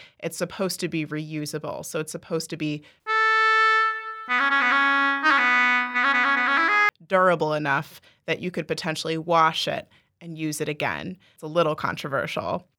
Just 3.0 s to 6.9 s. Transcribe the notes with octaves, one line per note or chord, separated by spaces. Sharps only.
A4
B3
C#4
C#4
B3
C#4
D#4
C#4
B3
B3
C#4
B3
C#4
B3
C#4
E4
G#4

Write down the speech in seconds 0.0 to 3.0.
It's supposed to be reusable. So it's supposed to be